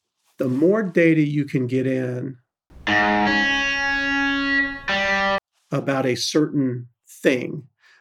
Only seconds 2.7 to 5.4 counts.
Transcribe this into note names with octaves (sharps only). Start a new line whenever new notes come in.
G#2
C#4
G3